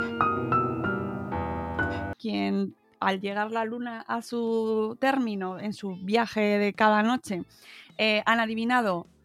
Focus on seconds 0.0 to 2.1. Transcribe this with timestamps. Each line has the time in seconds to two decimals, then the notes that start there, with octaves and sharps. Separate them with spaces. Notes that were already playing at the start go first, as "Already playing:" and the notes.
Already playing: A#3 F6
0.21 D#6
0.36 B2
0.52 E6
0.84 G3 F6
1.32 E2
1.78 G2 F#6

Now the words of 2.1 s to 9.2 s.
quien al llegar la luna a su término en su viaje de cada noche eh, han adivinado